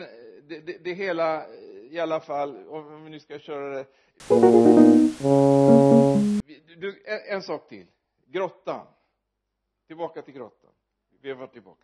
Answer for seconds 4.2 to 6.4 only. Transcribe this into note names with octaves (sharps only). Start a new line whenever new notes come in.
A#2 G#4 B4
F#4 A#4
F4 G#4
D#4 F#4
B3 D#4
C#3
A#3 C#4
A#3 C#4
G#3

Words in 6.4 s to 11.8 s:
Du, en, en sak till. Grottan. Tillbaka till grottan. Vi har varit tillbaka